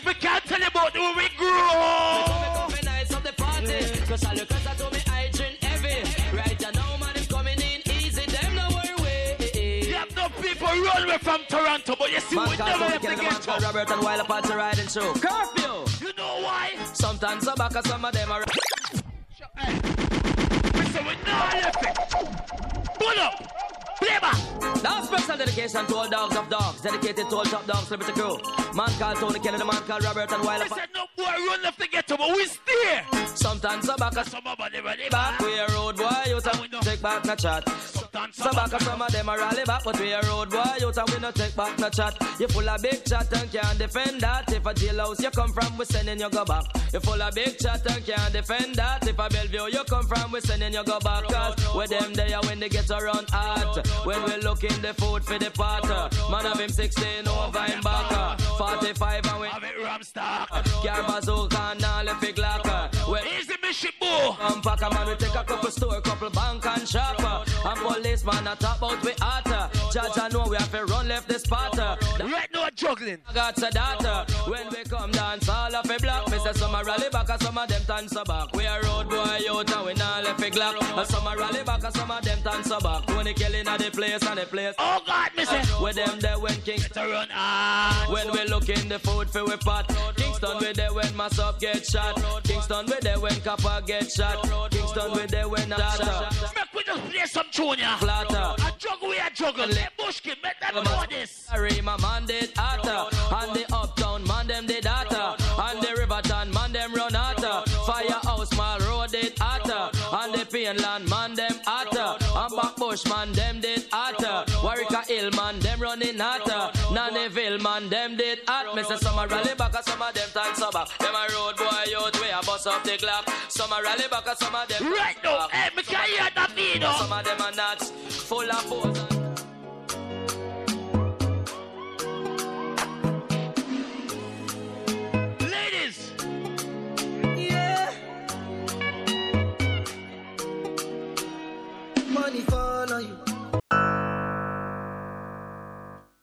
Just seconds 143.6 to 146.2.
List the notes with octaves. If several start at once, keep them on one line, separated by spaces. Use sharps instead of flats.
G1 E6 F#6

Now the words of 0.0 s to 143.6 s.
We can't tell you about who we grow. Away from Toronto, but you see, we never have to get up. Robert and while apart to riding through. Curfew! You know why? Sometimes I'm back, some of them are. Listen, we know left it. Pull up. Back. Now special dedication to all dogs of dogs, dedicated to all top dogs, liberty crew. Man called Tony the man called Robert and while I said no boy run left to get to, but we stay. Sometimes I back, Some of them ready back, we a road boy, you And we know. take back no chat. Sometimes Some back, some of them are rally back, but we a road boy, you and we no take back no chat. You full of big chat and can't defend that. If a jailhouse you come from, we sending you go back. You full of big chat and can't defend that. If a Bellevue you come from, we sending you go back. Cause with them there when they get around hot. When we look in the food for the potter, Man of him 16 over in back. 45 and we Have it ram stock. Car bazooka and all the big locker. Well, Easy, Bishop Boo. um, pack a man, we take a couple store, couple bank and shop. And policeman a top out we hotter. Judge I know we have to run left the spot. Right now, juggling. I got a data. When we come dance, all of a block. Some a rally back, and some of them dance back. We a road boy out and we not left a glock. And some a rally back, and some of them dance back. Tony killing at the place and the place. Oh God, say. With them there when King To run hard. when we look in the food for we pot Kingston we there when mass up get shot Kingston we there when copper get shot. Kingston we there when data Make we just play some yeah. Flatter. A juggle, we a juggle. Let Bushkin, make them know this. Sorry, my man did hotter. And the uptown man them did hotter. And the Riverton man them run hotter Firehouse mall road it hotter. And the Painland man them hotter. And Backbush man them did hotter. Warwick Hill man them running hotter. Nannyville man them did hot. Me say some a rally back and some of them time so back. Them a road boy out way a bust up the clock. Some a rally back and some of them Right now, hey, eh, me can hear that beat. Some of them are nuts, full of pose. Money fall on you,